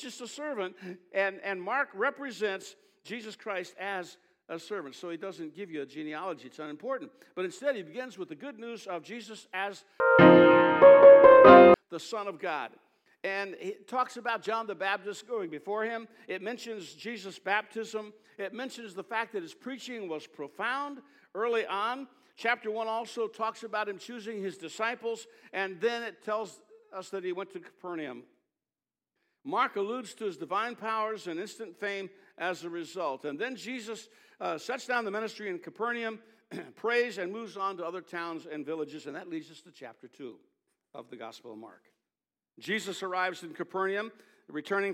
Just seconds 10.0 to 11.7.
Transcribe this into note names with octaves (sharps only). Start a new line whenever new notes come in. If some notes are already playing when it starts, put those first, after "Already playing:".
Already playing: A#4 C5 D#5
F3 C4 D#4
C#5
C#5
C5
G3 C4 F4 D#5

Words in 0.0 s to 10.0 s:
just a servant, and, and Mark represents Jesus Christ as a servant. So he doesn't give you a genealogy, it's unimportant. But instead, he begins with the good news of Jesus as